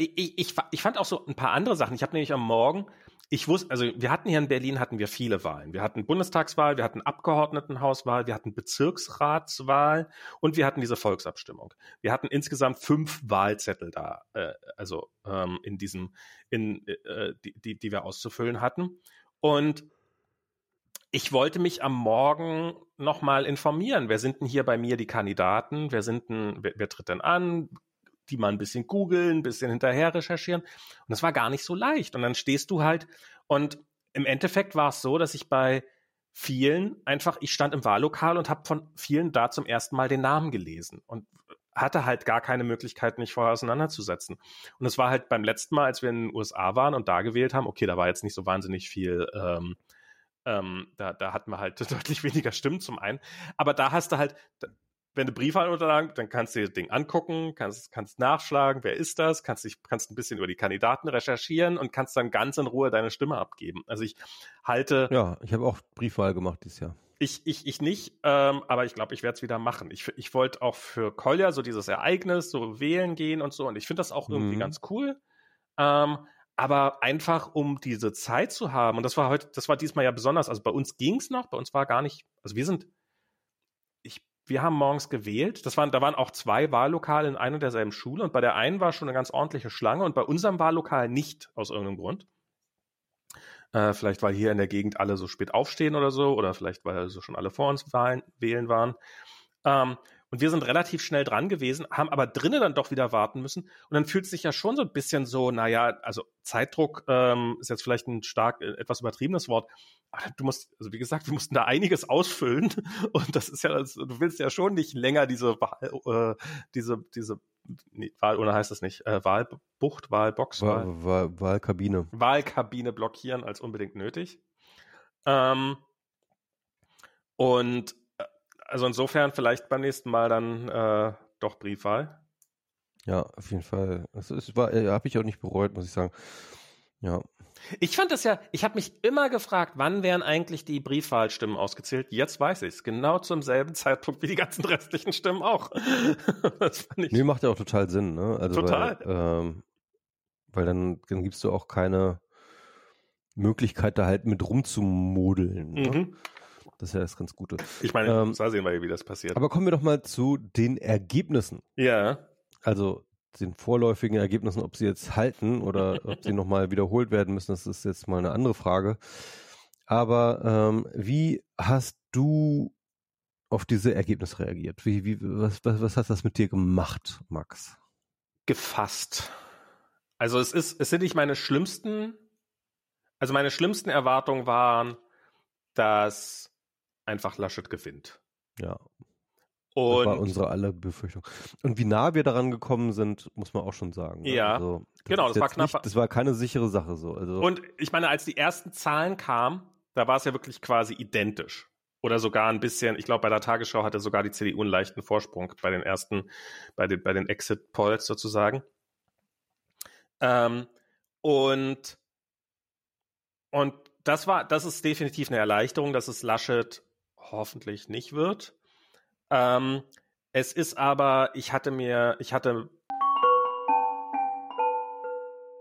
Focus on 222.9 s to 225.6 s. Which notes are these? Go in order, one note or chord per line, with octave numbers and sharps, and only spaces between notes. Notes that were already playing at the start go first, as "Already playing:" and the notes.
Already playing: C#4
C#6
B5
B4 C#6
B5
C#4 A5
C#4 G#5
B5
B4 A5
B4